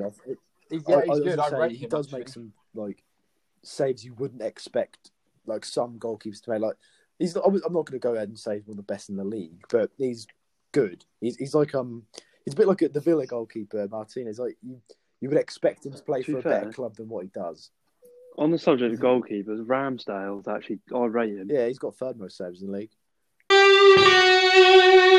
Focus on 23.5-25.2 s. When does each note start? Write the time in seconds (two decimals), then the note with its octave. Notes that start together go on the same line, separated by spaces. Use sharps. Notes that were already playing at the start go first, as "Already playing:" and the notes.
Already playing: G4
23.97 G4
24.05 F#4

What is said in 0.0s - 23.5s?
I- it- I- yeah, I he's was good. I say, he him. does actually. make some like saves you wouldn't expect, like some goalkeepers to make. Like he's not, I'm not going to go ahead and say he's one of the best in the league, but he's good. He's he's like um he's a bit like the Villa goalkeeper Martinez. Like you, you would expect him to play To for a better club than what he does. On the subject of goalkeepers, Ramsdale's actually, I rate him. Yeah, he's got third most saves in the league.